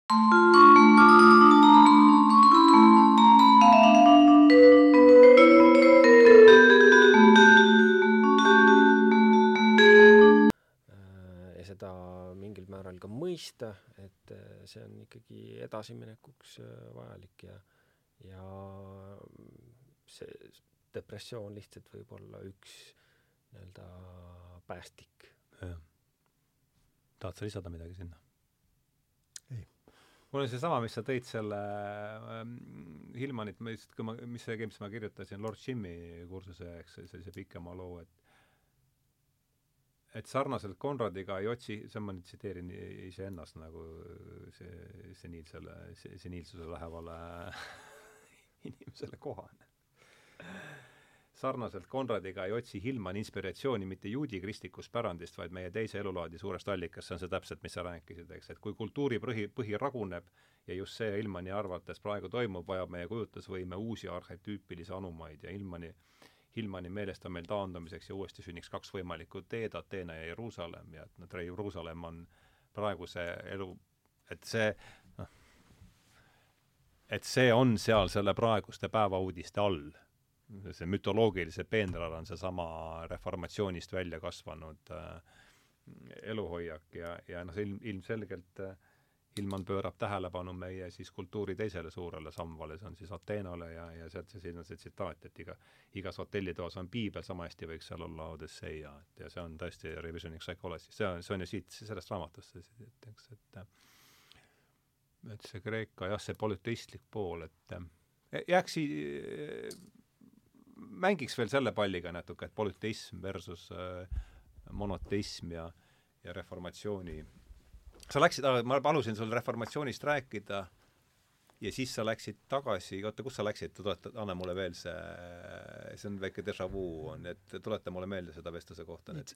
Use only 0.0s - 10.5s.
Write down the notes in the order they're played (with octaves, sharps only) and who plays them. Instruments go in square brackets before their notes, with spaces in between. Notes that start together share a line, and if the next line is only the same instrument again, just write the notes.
[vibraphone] A3 C6
F4
D4 C#6
A3
F4 D6
D#6
A3 D#6
D6
D4
A5
D4 A#5
B5
A3 C6
C#4
C#4 C#6
C6
E4 B5
C6
A3
C#4
A3 A#5
A3 B5
B3 F5
E5
D4 F5
F5
D4
D4
D4 B4
D4
B3 B4
B4
B3
C5
E4 C#5
B3
C#5
E4 C5
B3 A#4
A#4
B3 A4
B3 G4
B3 G#4
G4
B3 F#4
G4
A3
F#4 G4
F#4
F#4
A3
C#4
F#4
A3 G4
F#4
F#4
A3
F#4
A3
A3 G#4
A3
D4